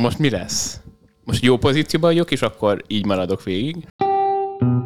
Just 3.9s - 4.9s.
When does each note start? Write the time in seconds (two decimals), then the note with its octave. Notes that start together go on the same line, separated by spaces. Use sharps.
4.01 G4
4.62 B2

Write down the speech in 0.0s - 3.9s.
most mi lesz? Most jó pozícióban vagyok, és akkor így maradok végig.